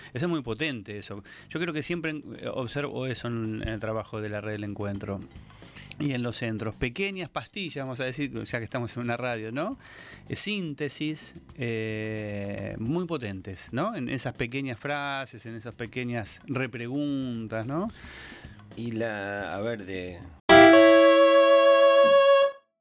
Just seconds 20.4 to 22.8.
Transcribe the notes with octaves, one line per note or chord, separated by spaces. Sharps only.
E4 G4 F5 B5
C#5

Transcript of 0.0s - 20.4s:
Eso es muy potente, eso. Yo creo que siempre eh, observo eso en, el trabajo de la red del encuentro. Y en los centros, pequeñas pastillas, vamos a decir, ya que estamos en una radio, ¿no? Eh, Síntesis eh, muy potentes, ¿no? En esas pequeñas frases, en esas pequeñas repreguntas, ¿no? Y la, a ver, de